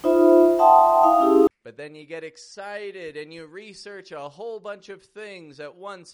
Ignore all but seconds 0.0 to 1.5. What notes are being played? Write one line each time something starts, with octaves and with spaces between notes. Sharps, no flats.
D#4 F4 C5 E5 B5
E5 F#5 G5 A5 C6 D#6
E4 F5 D#6
C#4 E4 G4 G#4